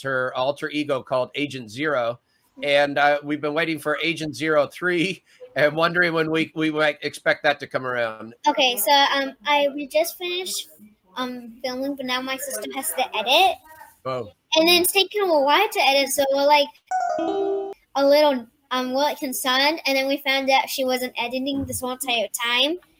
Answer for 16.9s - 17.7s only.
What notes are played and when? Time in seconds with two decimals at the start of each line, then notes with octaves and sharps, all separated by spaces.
16.91 F#5
17.00 F5
17.09 D#5
17.19 E4
17.28 G4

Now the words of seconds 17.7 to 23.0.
a little um well concerned. And then we found out she wasn't editing this whole entire time